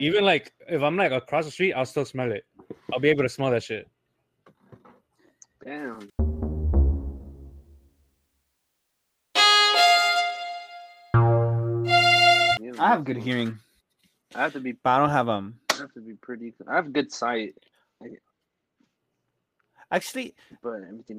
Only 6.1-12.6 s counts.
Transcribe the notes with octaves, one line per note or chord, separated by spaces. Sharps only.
D#2
D#2
C#2
G#4
F5
A#2
F5